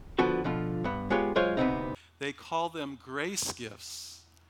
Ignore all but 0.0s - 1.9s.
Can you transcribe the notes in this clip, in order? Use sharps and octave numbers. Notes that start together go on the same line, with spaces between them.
D3 F3 B3 F#4 B4
B2 D3 F3 F4
G2 B3
G#3 B3 F4 G4 C#5
F#3 G#3 F4 C5 C#5
D2 C3 F3 B3 C4 D#4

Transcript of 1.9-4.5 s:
they call them grace gifts.